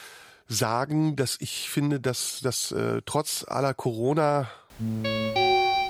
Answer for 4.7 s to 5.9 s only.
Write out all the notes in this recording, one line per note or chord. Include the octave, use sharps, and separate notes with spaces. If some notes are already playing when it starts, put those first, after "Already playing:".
A2
C#5
F#4 G5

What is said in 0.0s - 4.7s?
sagen, dass ich finde, dass das äh, trotz aller Corona